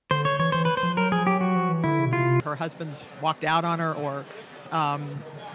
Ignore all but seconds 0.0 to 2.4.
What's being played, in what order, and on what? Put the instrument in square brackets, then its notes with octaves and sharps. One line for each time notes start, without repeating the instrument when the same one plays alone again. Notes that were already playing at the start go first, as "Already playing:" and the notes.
[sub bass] D3 [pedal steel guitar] C5
[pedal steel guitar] C#5
[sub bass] E3 [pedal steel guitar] C#5
[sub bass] E3 [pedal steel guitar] C5
[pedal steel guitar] B4
C5
[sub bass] F3
[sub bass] F#3 [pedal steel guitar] A#4
[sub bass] F3 [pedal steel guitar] G#4
[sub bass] F#3 [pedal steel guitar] G4
[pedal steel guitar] F#4
[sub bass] F3
E3
[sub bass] D3 [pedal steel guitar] E4
[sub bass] C#3
B2
[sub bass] C3 [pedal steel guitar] F4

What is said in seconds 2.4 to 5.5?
her husband's walked out on her, or um,